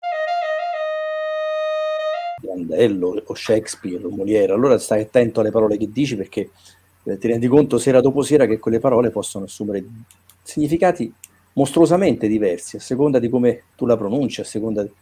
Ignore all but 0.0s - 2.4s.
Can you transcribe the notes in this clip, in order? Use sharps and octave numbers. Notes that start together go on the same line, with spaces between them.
F5
D#5
F5
D#5
F5
D#5
D#5
F5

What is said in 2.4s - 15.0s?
Pirandello, o Shakespeare, o Molière. Allora stai attento alle parole che dici perché eh, ti rendi conto sera dopo sera che quelle parole possono assumere significati mostruosamente diversi a seconda di come tu la pronunci, a seconda